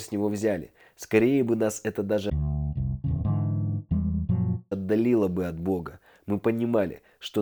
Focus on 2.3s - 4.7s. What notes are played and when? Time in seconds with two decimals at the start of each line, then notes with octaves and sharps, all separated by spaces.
2.31 D2
2.75 F1 C2
3.04 D1 E2 C#3
3.25 G#2 D3 E3
3.91 E2 E3 G3 G#3
4.29 F#2 A#2 F3 F#3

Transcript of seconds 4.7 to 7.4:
отдалило бы от Бога. Мы понимали, что